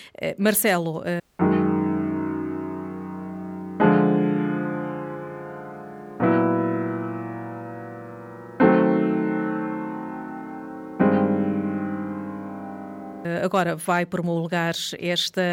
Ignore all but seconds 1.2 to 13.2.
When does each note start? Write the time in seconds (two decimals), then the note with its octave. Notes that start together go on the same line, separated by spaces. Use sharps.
1.39 F#2 D#3 G#3
3.80 D3 F3 G#3
6.20 A#2 F#3 B3 E4
8.60 D#3 F#3 A3 C4
11.00 G2 D#3 G#3 C4